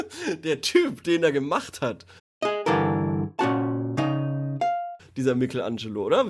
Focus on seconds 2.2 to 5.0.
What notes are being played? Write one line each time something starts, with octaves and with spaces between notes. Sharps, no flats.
G#4 D#5
G2 D3 E3 A4 A#4
A#2 C#4 F#4 A5
C#3 D#4
F5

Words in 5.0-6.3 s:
dieser Michelangelo, oder?